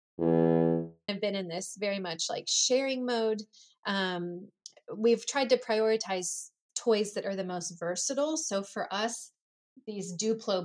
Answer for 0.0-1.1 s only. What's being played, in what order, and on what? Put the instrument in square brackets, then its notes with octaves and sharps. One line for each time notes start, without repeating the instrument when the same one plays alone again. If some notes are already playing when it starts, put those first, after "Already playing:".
[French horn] E2